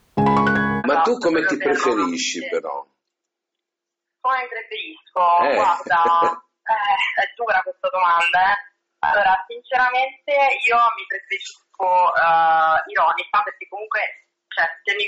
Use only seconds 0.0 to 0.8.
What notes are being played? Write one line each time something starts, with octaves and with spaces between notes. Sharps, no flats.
C#2 C#3 G#3 G#5
B5
C#6
F#6
G#6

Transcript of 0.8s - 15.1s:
Ma esatto, tu come ti preferisci però? Come preferisco? Eh. Guarda, eh, è dura questa domanda, eh allora, sinceramente io mi preferisco uh, ironica perché comunque, cioè, se mi